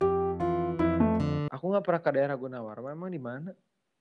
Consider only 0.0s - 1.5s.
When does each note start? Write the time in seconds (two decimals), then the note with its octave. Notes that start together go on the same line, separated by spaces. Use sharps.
0.01 F2 G4
0.40 E3 F4
0.79 F2 E4
1.00 A3
1.20 D3